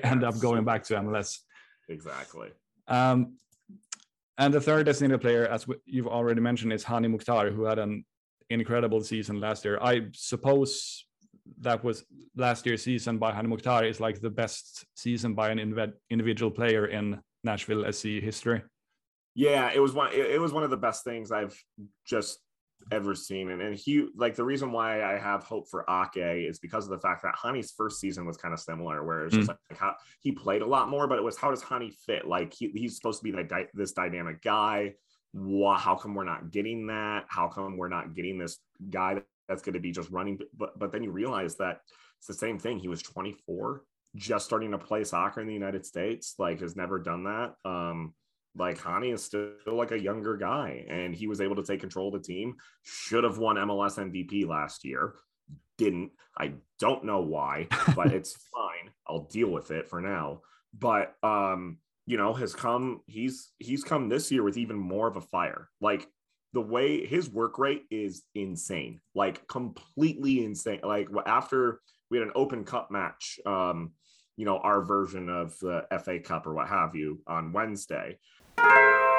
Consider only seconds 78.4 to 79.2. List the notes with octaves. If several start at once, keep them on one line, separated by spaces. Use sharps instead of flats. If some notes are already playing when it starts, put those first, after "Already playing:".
A#4
G#4
C5
E5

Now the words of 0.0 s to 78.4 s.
ended up going back to MLS. Exactly. Um, and the third designated player, as you've already mentioned, is Hany Mukhtar, who had an incredible season last year. I suppose that was last year's season by Hany Mukhtar is like the best season by an individual player in Nashville SC history. Yeah, it was one. It, was one of the best things I've just ever seen, and and he like the reason why I have hope for Ake is because of the fact that Hany's first season was kind of similar, where it's just mm. like how he played a lot more, but it was how does Hany fit? Like he, he's supposed to be like this dynamic guy. Wow, how come we're not getting that? How come we're not getting this guy that's going to be just running? But but then you realize that it's the same thing. He was 24 just starting to play soccer in the United States, like has never done that. Um, like Hany is still like a younger guy, and he was able to take control of the team. Should have won MLS MVP last year. Didn't. I don't know why, but it's fine. I'll deal with it for now. But um, you know, has come. He's he's come this year with even more of a fire. Like the way his work rate is insane, like completely insane. Like after we had an open cup match, um, you know, our version of the FA Cup or what have you on Wednesday.